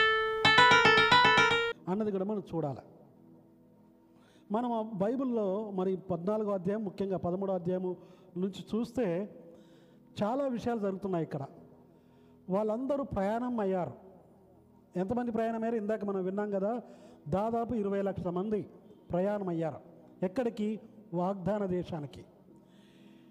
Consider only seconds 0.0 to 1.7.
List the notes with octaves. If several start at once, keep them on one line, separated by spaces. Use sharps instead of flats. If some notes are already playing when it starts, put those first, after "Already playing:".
Already playing: A4
A4
B4
A#4
A4
A#4
B4
A4
A#4
A#4